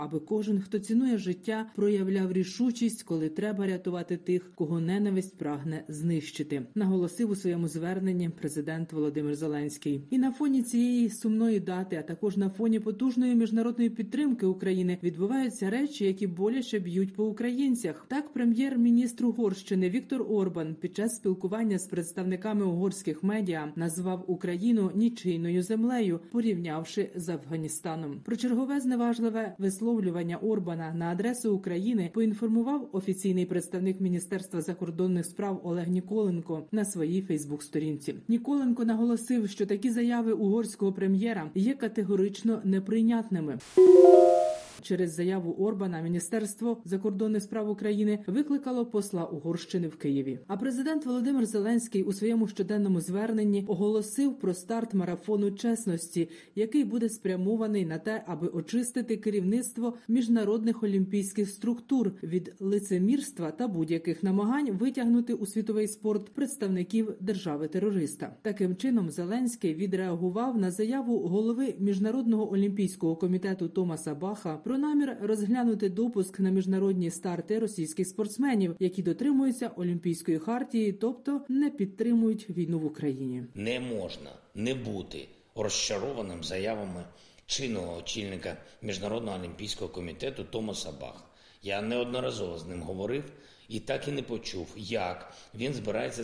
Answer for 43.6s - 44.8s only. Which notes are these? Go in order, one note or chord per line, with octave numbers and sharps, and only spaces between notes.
F#4
F4
C5
F5
D#5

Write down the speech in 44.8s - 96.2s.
через заяву Орбана. Міністерство Міністерство закордонних справ України викликало посла Угорщини в Києві. А президент Володимир Зеленський у своєму щоденному зверненні оголосив про старт марафону чесності, який буде спрямований на те, аби очистити керівництво міжнародних олімпійських структур від лицемірства та будь-яких намагань витягнути у світовий спорт представників держави-терориста. Таким чином Зеленський відреагував на заяву голови міжнародного олімпійського комітету Томаса Баха про намір розглянути допуск допуск на міжнародні старти російських спортсменів, які дотримуються олімпійської хартії, тобто не підтримують війну в Україні. Не можна не бути розчарованим заявами чинного очільника міжнародного олімпійського комітету Томаса Баха. Я неодноразово з ним говорив і так і не почув, як він збирається